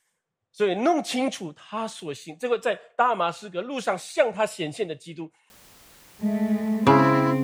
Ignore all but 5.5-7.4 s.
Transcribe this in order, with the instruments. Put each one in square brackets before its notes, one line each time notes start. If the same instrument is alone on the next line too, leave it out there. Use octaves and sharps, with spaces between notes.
[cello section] G#3 A3
[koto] C#3 [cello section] C4 [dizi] E4